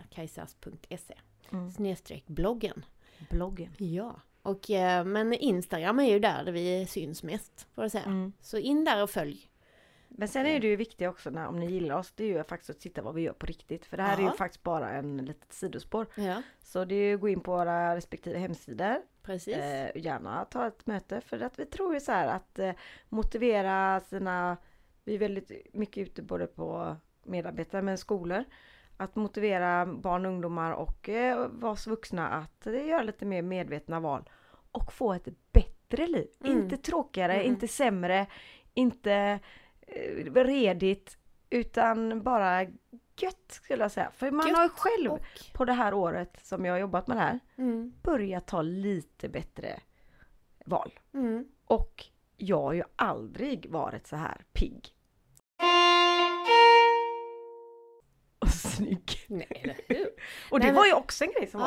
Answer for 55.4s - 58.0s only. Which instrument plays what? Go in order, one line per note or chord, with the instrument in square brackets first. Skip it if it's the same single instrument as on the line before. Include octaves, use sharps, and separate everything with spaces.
[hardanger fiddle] F4
A#4